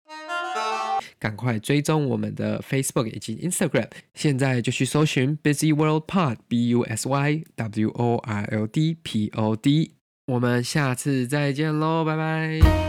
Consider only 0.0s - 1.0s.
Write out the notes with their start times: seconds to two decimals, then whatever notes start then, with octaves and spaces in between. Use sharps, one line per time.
0.08 D#4
0.28 F4
0.43 F#4
0.55 A3
0.72 G4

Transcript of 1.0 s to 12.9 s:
赶快追踪我们的 Facebook 以及 Instagram。现在就去搜寻 Busy World Pod，B U S Y W O R L D P O D。我们下次再见喽，拜拜。